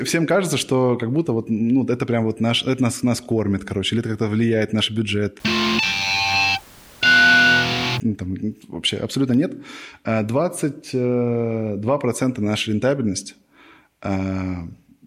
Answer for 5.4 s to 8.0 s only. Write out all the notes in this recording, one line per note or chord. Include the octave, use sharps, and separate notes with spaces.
A3 F4
G5 A5
B2 F5 F#6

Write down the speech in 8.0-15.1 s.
Ну, там, вообще абсолютно нет. А 22% наша рентабельность а,